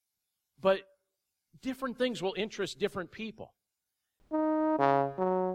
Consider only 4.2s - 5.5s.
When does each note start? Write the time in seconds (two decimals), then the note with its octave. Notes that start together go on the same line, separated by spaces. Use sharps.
4.32 D#4
4.78 C#3
5.18 F#3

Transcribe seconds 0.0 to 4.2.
but different things will interest different people.